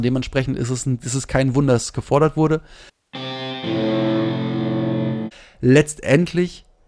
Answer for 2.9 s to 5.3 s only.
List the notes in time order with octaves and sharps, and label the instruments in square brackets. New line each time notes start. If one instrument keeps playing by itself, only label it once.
[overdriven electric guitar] C4 G4
[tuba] A2 [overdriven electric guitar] C3 F3
[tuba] A2